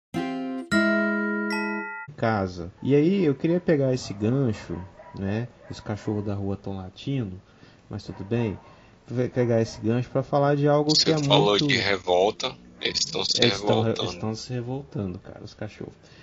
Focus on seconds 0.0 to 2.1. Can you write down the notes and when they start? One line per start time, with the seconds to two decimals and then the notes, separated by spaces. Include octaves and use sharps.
0.14 C4 F4 G4
0.72 G#3 E4 F6 A#6
1.50 A5 B6